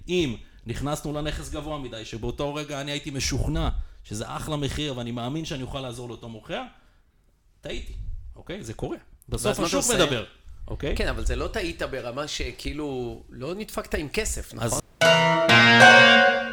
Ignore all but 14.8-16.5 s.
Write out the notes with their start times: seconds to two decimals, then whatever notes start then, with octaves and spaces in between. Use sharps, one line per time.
15.01 E3 A#4
15.49 A#2 A#3
15.80 C5 C#5 F#5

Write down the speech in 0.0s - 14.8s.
אם נכנסנו לנכס גבוה מדי, שבאותו רגע אני הייתי משוכנע שזה אחלה מחיר ואני מאמין שאני אוכל לעזור לאותו מוכר, טעיתי, אוקיי? זה קורה. בסוף השוק? מדבר, אוקיי? כן, אבל זה לא טעית ברמה שכאילו, לא נדפקת עם כסף, נכון?